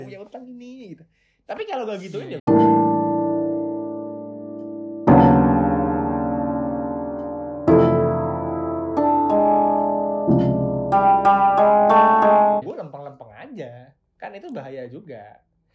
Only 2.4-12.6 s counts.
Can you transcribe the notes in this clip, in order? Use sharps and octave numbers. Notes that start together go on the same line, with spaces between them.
A2 E3 G3 A#3 D4
D#2 C#3 F#3 B3 D4
F2 C3 E3 A3 E4
D4
G#3
C#2 C3 F3
G3
G3
G#3
A3
G#3